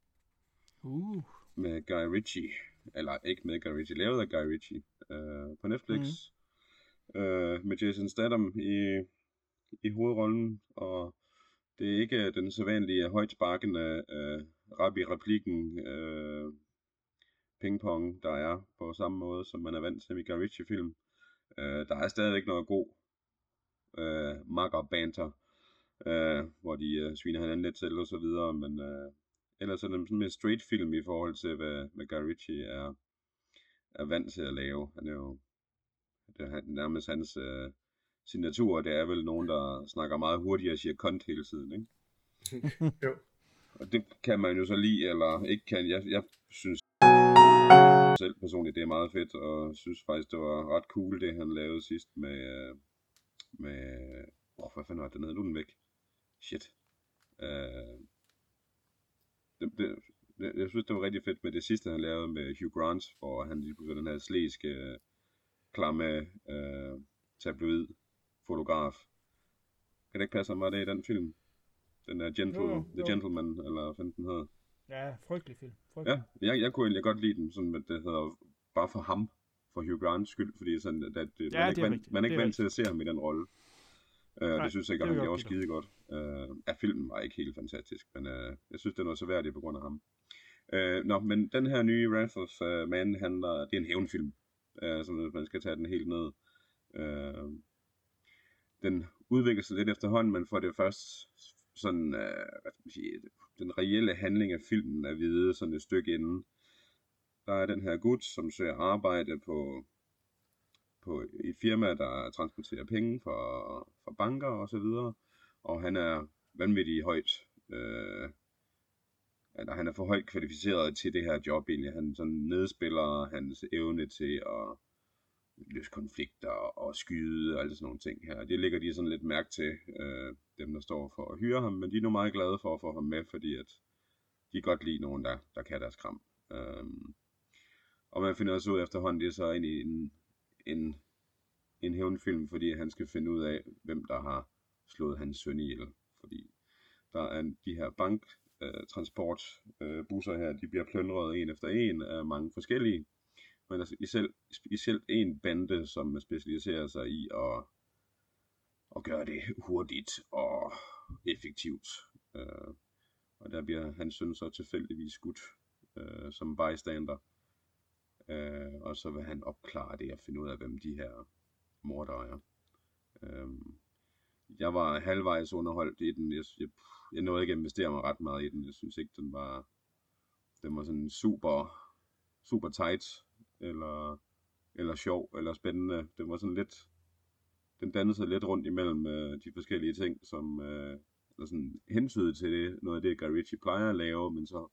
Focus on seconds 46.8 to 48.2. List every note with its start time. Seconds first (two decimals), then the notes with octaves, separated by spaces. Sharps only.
47.02 B2 F#3 G#5
47.36 A#5
47.70 C#3 F#3 F#5